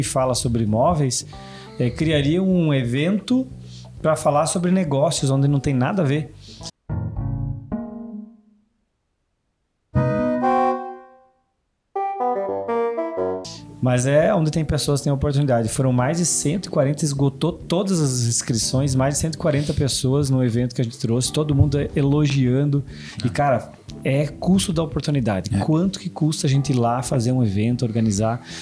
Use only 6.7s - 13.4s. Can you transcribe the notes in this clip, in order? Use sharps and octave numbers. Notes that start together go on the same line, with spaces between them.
F2 A2 D#3
G1 A2 C#3
G#3 A#3
C3 G#3 A#3 D#4 B4 D#5
B3
F#4 C5 G5
G4
B3
G3
G2
A#3
E4
F#2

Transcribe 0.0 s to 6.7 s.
e fala sobre imóveis é, criaria um evento para falar sobre negócios onde não tem nada a ver?